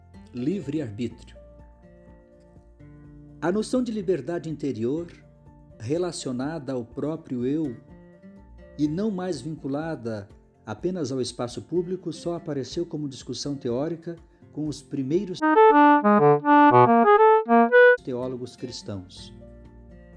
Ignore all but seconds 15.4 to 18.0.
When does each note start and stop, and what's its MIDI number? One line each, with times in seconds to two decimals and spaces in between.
15.41 15.53 63
15.56 15.68 69
15.72 15.96 62
16.03 16.16 56
16.19 16.33 50
16.42 16.67 62
16.72 16.86 47
16.87 17.04 58
17.05 17.15 68
17.18 17.37 69
17.48 17.63 58
17.71 17.92 71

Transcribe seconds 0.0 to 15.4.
Livre-arbítrio A noção de liberdade interior, relacionada ao próprio eu e não mais vinculada apenas ao espaço público, só apareceu como discussão teórica com os primeiros